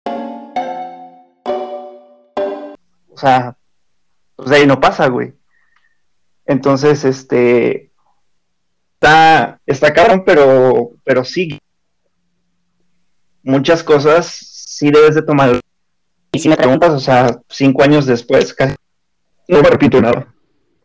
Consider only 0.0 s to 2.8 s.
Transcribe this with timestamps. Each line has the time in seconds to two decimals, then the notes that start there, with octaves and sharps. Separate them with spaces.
0.06 A#3 C#4 D4
0.56 F3 C4 F#5
1.46 B3 F#4 D5
2.37 D4 G4